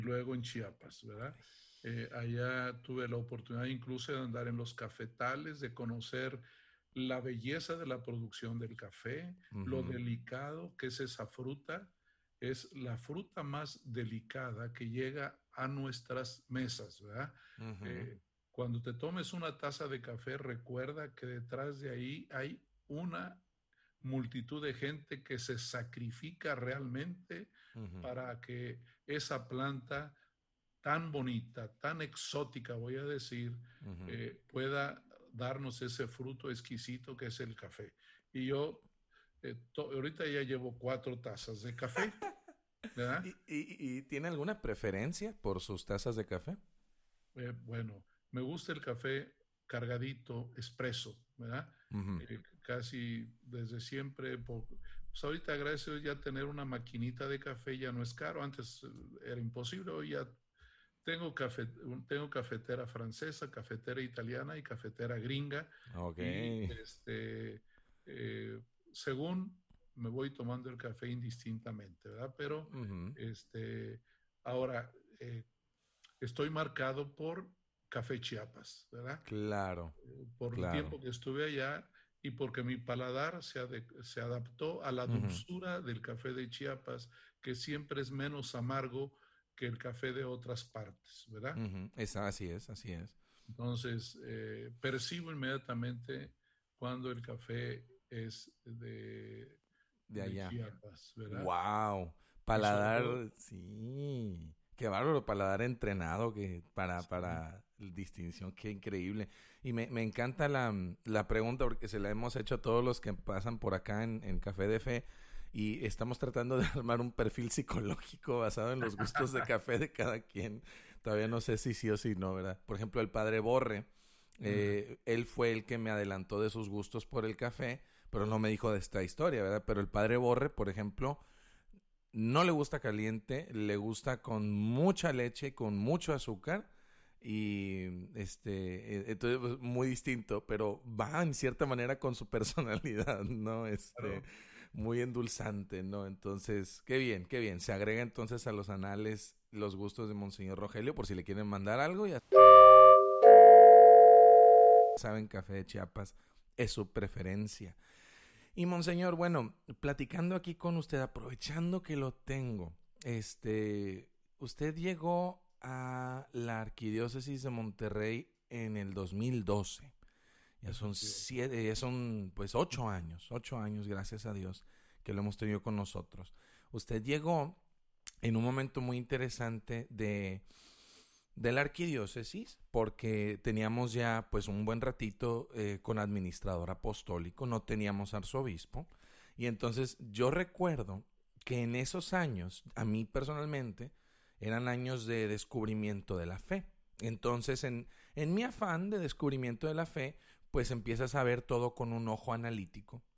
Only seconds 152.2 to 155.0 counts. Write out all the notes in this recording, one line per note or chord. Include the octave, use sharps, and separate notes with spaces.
G4 C5 D#5 D6
A4 B4 C#5 F5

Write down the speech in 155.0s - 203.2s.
saben café de Chiapas es su preferencia. Y monseñor bueno platicando aquí con usted aprovechando que lo tengo este usted llegó a la arquidiócesis de Monterrey en el 2012. Ya son siete, ya son pues ocho años, ocho años, gracias a Dios, que lo hemos tenido con nosotros. Usted llegó en un momento muy interesante de, de la arquidiócesis, porque teníamos ya pues un buen ratito eh, con administrador apostólico, no teníamos arzobispo, y entonces yo recuerdo que en esos años, a mí personalmente, eran años de descubrimiento de la fe. Entonces, en, en mi afán de descubrimiento de la fe, pues empiezas a ver todo con un ojo analítico.